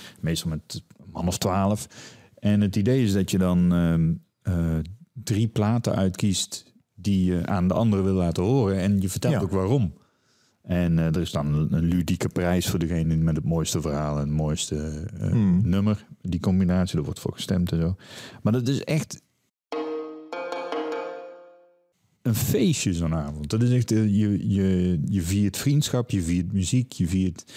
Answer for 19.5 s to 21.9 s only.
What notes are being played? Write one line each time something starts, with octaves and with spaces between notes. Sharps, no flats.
D#3
F3
F3
D#3
F3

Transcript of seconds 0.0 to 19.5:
Meestal met een man of twaalf. En het idee is dat je dan ehm, eh, drie platen uitkiest die je aan de anderen wil laten horen. En je vertelt Ja. ook waarom. En eh, er is dan een, ludieke prijs voor degene met het mooiste verhaal en het mooiste eh, Hmm. nummer. Die combinatie, er wordt voor gestemd en zo. Maar dat is echt